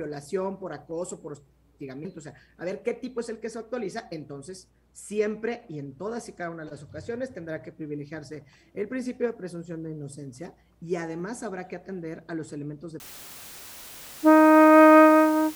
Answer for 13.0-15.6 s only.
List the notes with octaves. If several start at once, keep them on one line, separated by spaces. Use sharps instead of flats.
D#4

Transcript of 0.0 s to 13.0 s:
violación, por acoso, por hostigamiento, o sea, a ver qué tipo es el que se actualiza, entonces siempre y en todas y cada una de las ocasiones tendrá que privilegiarse el principio de presunción de inocencia y además habrá que atender a los elementos de